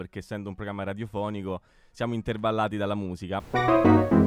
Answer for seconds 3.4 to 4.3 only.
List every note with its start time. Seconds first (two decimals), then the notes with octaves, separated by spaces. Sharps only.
3.53 B2 B3 F#4 F#5 D6 A#6
3.68 E4 C5 C#5 D#6
3.84 G2 A#3 D#4 F#4 B6
3.97 C#5
4.11 F#2 E3 G#3 C4 E4